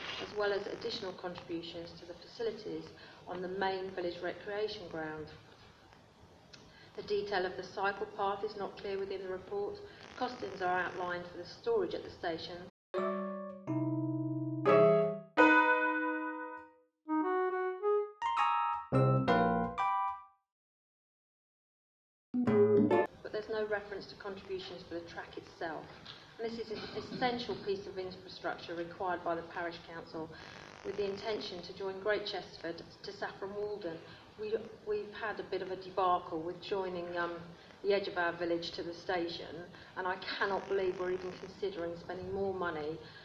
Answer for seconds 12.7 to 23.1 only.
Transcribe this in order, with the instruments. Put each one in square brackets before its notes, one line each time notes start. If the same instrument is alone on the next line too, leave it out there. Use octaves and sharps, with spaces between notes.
[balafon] G3 F#4 [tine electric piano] C#5 D5 D6
[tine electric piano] C3 D#4 E4
[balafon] E3 G3 G4 [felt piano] G#4 C#5 E5
[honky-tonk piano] D#4 B4
[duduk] D#4
F#4
F#4
G#4
[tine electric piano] A#5 C6
G#5 A#5 C#6 D#6 E6
C2 C3 C4 E6
A#1 A#3 B4 F5 G5 C6
G5 B5 D6
[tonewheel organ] B3
[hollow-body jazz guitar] A2 [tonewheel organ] G#4
[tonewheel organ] G#3 A#3 D4
[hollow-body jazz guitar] F4 A4 [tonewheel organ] F#4 D5